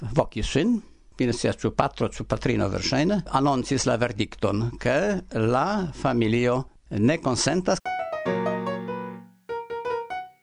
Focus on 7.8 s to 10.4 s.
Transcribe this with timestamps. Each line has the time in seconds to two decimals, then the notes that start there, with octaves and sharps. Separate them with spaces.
7.86 F#5
7.99 E5
8.12 D#5
8.25 A#2 F#3 A#3 C#5
8.46 D#5
8.66 C#5
8.88 B4
9.49 A#4
9.70 A#4
9.85 B4
9.90 A#4
10.10 F#5